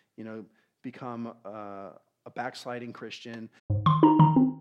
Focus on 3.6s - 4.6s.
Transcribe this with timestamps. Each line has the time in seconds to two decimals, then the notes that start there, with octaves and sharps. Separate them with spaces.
3.70 G#2
3.86 D#3 C6
4.03 D#4 A#5
4.19 D#3 A#5
4.36 C4